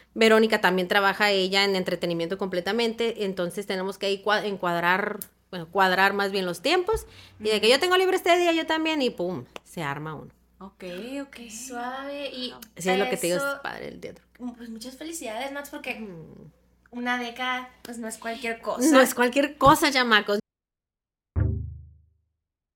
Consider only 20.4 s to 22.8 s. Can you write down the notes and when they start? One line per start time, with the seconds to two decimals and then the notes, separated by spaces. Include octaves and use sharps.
21.36 D#2 G#2 C3